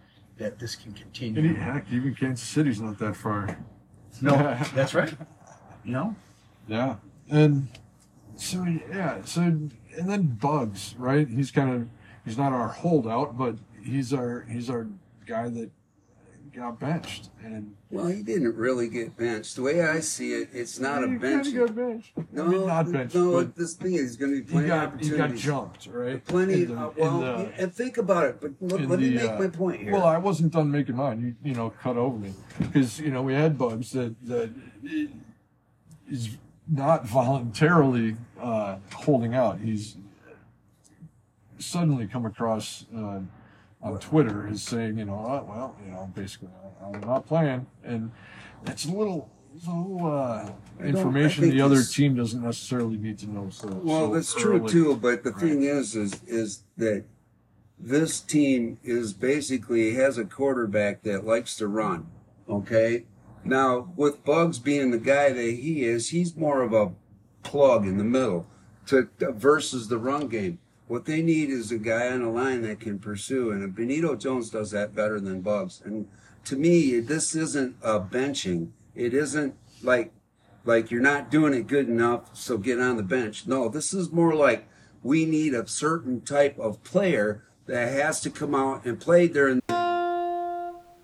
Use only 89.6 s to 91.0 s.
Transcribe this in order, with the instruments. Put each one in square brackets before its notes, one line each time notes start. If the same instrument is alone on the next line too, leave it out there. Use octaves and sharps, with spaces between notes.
[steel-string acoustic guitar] F4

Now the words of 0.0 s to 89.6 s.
that this can continue. and heck, even Kansas City's not that far. No, that's right. No, Yeah, and so yeah, so and then Buggs, right? He's kind of he's not our holdout, but he's our he's our guy that got benched, and Well, he didn't really get benched. The way I see it, it's not a bench. got benched. No, I mean, not benched, no. this thing is he's going to be he plenty of got he got jumped, right? Plenty. The- uh, well, the- and think about it. But let, in let me make uh, my point here. Well, I wasn't done making mine. You you know, cut over me because you know we had Buggs that that is not voluntarily uh, holding out. He's suddenly come across uh, on Twitter is saying, you know, oh, well, you know, basically, I'm not playing, and it's a little. little uh, information the other team doesn't necessarily need to know. So, Well, so that's true too. But the Right. thing is, is is that this team is basically has a quarterback that likes to run. Okay. Now, with Buggs being the guy that he is, he's more of a plug in the middle to versus the run game. What they need is a guy on the line that can pursue, and Benito Jones does that better than Buggs. And to me, this isn't a benching. It isn't like like you're not doing it good enough, so get on the bench. No, this is more like we need a certain type of player that has to come out and play during